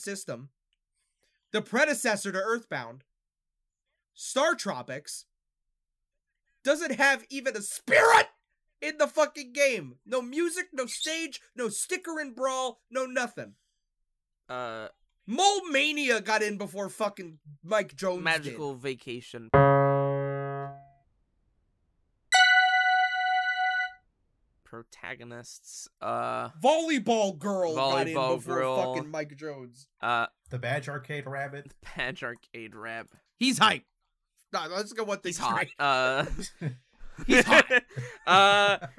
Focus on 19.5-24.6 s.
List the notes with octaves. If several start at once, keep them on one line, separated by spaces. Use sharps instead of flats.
C#3
F#5 F#6 B6